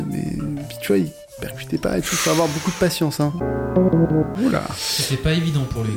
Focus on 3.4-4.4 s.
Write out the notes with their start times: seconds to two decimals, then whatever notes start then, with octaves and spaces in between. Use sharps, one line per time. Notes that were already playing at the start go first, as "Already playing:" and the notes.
Already playing: C#2 B2 A3 C#4 G#4
3.76 F#3
3.93 E3
4.10 D#3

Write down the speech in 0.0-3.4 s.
Mais, puis tu vois, il percutait pas et tout. Faut avoir beaucoup de patience, hein.